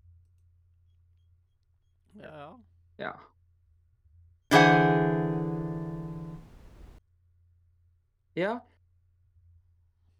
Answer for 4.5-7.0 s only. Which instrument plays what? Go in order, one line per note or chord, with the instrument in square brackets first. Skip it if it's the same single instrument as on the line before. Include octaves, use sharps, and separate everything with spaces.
[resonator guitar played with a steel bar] D3 E3 G#4 C5 F#5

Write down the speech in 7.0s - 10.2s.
Ja.